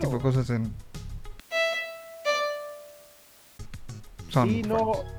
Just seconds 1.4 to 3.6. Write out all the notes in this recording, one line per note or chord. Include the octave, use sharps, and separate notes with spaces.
E5
D5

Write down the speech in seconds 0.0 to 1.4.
tipo de cosas en-